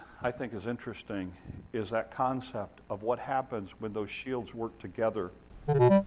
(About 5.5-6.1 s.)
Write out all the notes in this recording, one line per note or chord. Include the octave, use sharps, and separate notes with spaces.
D3
C#3
B2
G3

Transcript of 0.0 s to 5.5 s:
I think is interesting is that concept of what happens when those shields work together